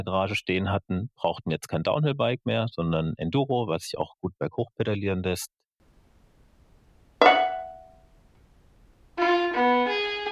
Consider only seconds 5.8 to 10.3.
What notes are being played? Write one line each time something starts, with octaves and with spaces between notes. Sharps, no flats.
E5 F#5
F4
B3
G#4